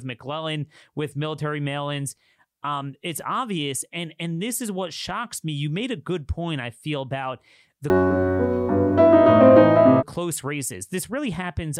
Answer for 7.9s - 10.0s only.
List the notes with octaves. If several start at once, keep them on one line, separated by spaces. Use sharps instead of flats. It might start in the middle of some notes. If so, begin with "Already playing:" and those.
Already playing: F#2 F#4
F#3
B3
G2
B3 E4
D#4
A2 D#4
C4
E3 D#4
E4
C3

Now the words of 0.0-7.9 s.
McClellan with military mail-ins. Um, it's obvious, and and this is what shocks me. You made a good point. I feel about the